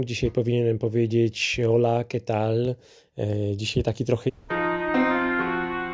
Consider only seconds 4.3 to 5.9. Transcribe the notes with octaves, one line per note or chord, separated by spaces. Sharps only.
F3 D#4
D#4
C4
F4
F3 F#4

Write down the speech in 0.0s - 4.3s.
Dzisiaj powinienem powiedzieć hola, ¿qué tal? E, dzisiaj taki trochę